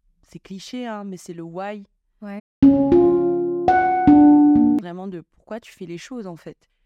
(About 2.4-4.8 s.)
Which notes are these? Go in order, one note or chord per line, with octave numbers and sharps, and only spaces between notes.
C#4
F4
F#5
D4
A#3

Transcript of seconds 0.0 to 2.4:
C'est cliché, hein, mais c'est le why, Ouais.